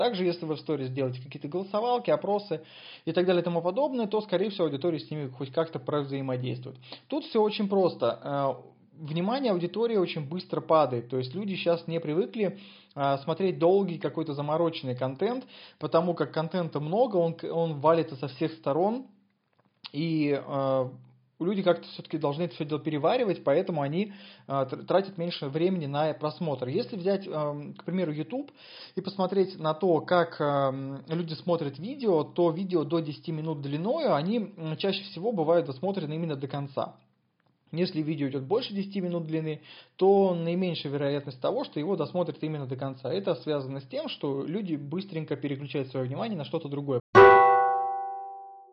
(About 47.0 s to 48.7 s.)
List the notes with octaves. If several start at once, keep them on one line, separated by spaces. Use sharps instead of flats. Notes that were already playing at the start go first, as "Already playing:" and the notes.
F#4 G4 B4 E5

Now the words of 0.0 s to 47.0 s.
Также, если вы в сторис сделаете какие-то голосовалки, опросы и так далее и тому подобное, то, скорее всего, аудитория с ними хоть как-то взаимодействует. Тут все очень просто. Э, внимание аудитории очень быстро падает. То есть люди сейчас не привыкли э, смотреть долгий какой-то замороченный контент, потому как контента много, он, он валится со всех сторон. И э, люди как-то все-таки должны это все дело переваривать, поэтому они э, тратят меньше времени на просмотр. Если взять, э, к примеру, YouTube и посмотреть на то, как э, люди смотрят видео, то видео до 10 минут длиною, они чаще всего бывают досмотрены именно до конца. Если видео идет больше 10 минут длины, то наименьшая вероятность того, что его досмотрят именно до конца. Это связано с тем, что люди быстренько переключают свое внимание на что-то другое.